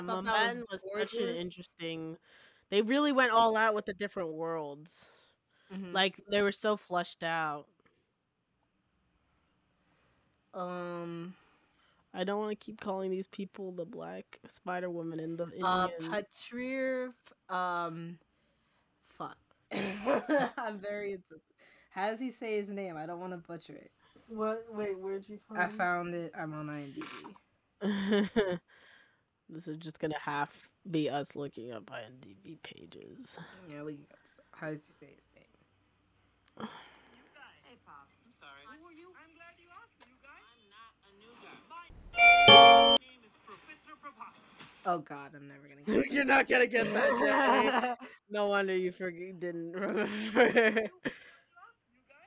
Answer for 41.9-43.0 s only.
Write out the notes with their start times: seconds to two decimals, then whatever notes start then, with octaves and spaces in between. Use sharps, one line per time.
42.15 F5 D7
42.48 A#3 C#4 A4 G7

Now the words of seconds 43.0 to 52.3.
Oh God, I'm never gonna get. You're not gonna get that. that. No wonder you forget didn't remember. You asked, new guy.